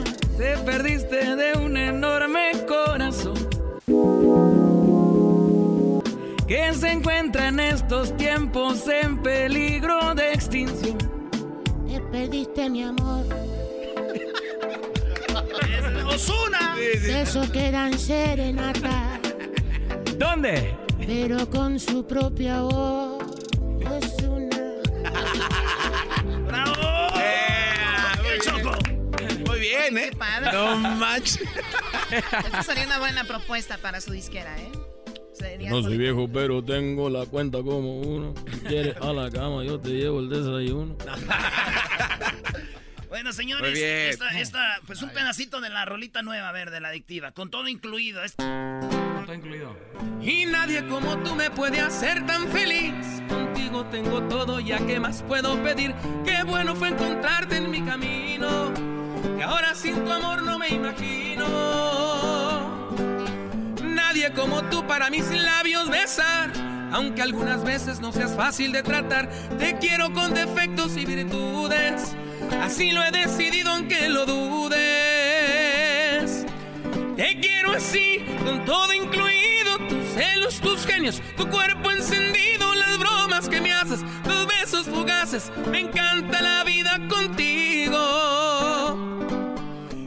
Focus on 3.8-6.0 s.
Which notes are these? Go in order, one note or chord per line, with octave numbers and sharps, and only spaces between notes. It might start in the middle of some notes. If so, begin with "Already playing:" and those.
B3 D#4 G#4
F#3
B3 D#4 G#4
F3
G#3 C#4 F4
F3
G#3 C#4 F4
F3
G#3 D#4 G#4
F3
G#3 D#4 G#4
A#3
C#4 G#4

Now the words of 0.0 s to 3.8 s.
te perdiste de un enorme corazón